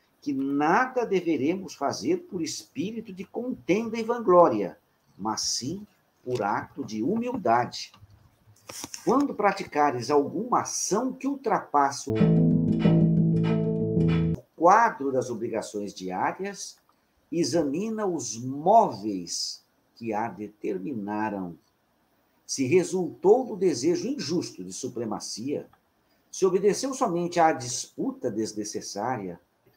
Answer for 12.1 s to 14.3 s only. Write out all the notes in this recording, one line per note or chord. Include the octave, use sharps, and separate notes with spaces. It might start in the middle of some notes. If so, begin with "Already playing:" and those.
Already playing: A2
A1
B3
A1
A1
A1
A1
A1
A2
A3
A3
A2
E2